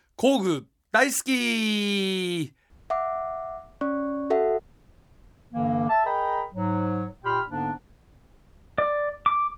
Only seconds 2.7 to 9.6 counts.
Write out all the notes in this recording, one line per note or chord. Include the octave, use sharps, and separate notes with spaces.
E5 F#5 D6
C#4 D5 C#6
F#4 A4 E5 F#5
G2 D3 E3 A#3
E5 A5
G#4 A#4 D#5 G5 A#5 B5
G#2 F#3
A#2 G4 G5 B5 C6 F6
G#2 D3 A#3 B3 D4
D5
D6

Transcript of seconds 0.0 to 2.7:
工具大好き。